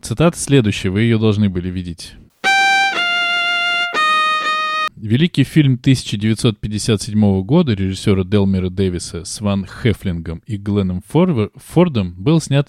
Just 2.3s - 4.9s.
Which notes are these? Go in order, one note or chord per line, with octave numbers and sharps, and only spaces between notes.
G5
F5
D#5
D#5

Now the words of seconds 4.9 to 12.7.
Великий фильм 1957 года режиссера Делмера Дэвиса с Ван Хефлингом и Гленном Фордом был снят